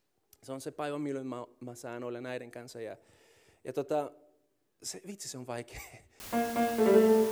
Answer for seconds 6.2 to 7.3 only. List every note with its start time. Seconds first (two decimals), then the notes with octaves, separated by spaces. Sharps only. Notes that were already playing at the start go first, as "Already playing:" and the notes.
6.33 A#3
6.56 A#3
6.78 A3
6.86 G3
6.94 A3